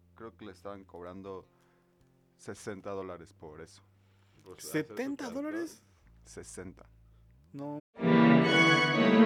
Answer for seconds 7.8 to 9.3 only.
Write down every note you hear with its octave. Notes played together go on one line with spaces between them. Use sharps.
C#3 E3 G3 A#3
D3 E3 B3 C#6 F#6 G#6
G3 A3 A#3 D#4 E4 C#5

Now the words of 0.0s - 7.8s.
creo que le estaban cobrando 60 dólares por eso. Pues, hacer tu ¿70 cartón. dólares? 60. No